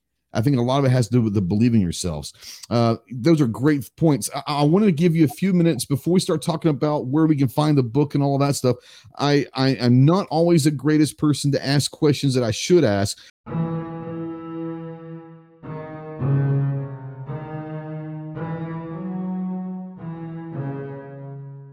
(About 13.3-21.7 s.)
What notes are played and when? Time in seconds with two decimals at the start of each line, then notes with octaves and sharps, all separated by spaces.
13.47 E3
14.01 E3
15.64 D#3
16.18 C#3
16.73 C3
17.26 D#3
18.35 E3
18.89 F#3
19.97 E3
20.52 C#3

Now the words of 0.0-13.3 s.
I think a lot of it has to do with the believing yourselves. Uh, those are great points. I, I wanted to give you a few minutes before we start talking about where we can find the book and all that stuff. I, I am not always the greatest person to ask questions that I should ask,